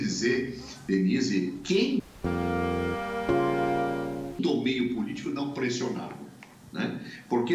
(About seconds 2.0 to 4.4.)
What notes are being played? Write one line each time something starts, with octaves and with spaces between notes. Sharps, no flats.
F2 G3 A#3
C#3 F4